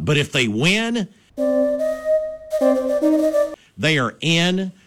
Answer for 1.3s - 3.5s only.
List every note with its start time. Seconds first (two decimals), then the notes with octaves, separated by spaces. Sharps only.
1.38 C4 D5
1.79 D#5
2.52 D#5
2.60 C4 D5
2.75 C5
2.88 D5
3.02 D#4 D5
3.12 D#5
3.18 D5
3.22 D#5
3.33 D5